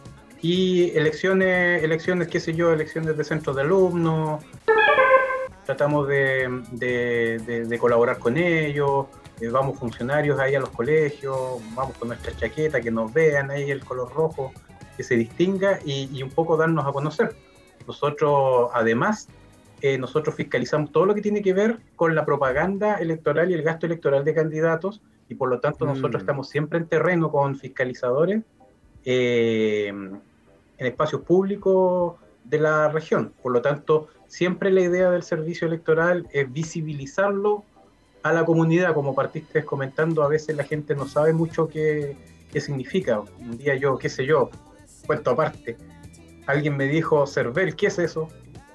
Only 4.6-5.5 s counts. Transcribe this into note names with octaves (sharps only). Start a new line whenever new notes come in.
A4
G#5
D5
C5